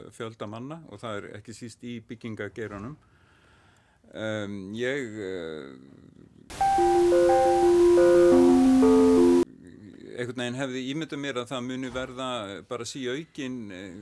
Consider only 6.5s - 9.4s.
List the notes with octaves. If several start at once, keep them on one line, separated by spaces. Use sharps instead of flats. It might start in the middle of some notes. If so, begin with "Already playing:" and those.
G5
F4
F4
C5
G5
F4
F4
F4
C5
F4
C4
C4
C4
A4
C4
F4